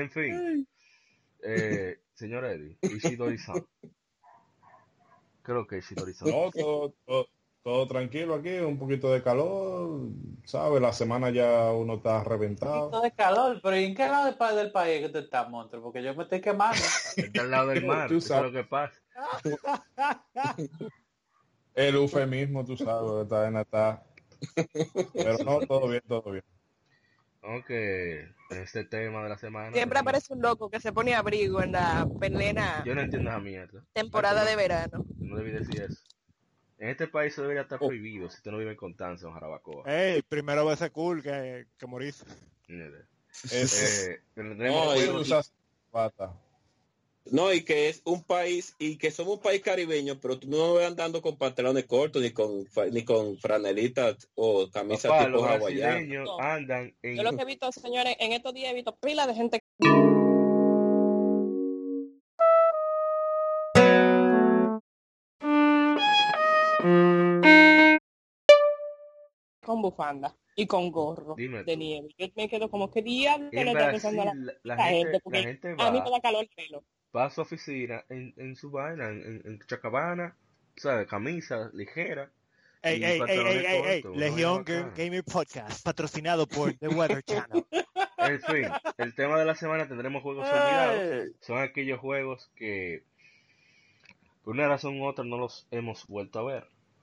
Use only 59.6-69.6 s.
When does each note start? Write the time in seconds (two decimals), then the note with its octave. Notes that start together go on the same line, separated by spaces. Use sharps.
59.82 D3 G#3 C#4 E4 F#4 A#4
62.40 E5
62.73 D#5
63.75 F#3 B3
64.31 A3
65.43 D4
65.99 G#5
66.37 D#5
66.83 F3
67.44 D#4
68.49 D5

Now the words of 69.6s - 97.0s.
con bufanda y con gorro de nieve. Yo me quedo como, que diablo le está pensando a la, gente? Porque a mí me da calor el pelo. Va a su oficina en, en su vaina, en, en Chacabana, ¿sabes? Camisa ligera Ey, ey, ey, ey, Legión Gamer Podcast, patrocinado por The Weather Channel. En fin, el tema de la semana tendremos juegos olvidados. Son aquellos juegos que por una razón u otra no los hemos vuelto a ver.